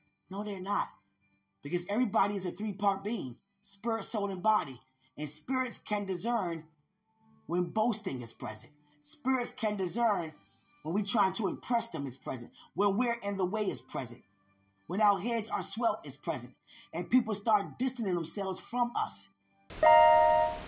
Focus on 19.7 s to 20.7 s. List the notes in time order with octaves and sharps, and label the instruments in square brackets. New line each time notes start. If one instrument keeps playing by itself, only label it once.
[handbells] D#5 F5 A#5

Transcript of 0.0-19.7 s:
No, they're not. Because everybody is a three-part being, spirit, soul, and body. And spirits can discern when boasting is present. Spirits can discern when we're trying to impress them is present. When we're in the way is present. When our heads are swelled is present. And people start distancing themselves from us.